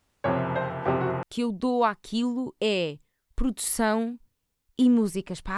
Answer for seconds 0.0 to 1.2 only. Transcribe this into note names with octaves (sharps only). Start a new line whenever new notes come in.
F#1 F2 C3 C#5
C5
F#1 F2 C3 G4
F#4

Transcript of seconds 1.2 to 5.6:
que eu dou àquilo é produção e músicas, pá,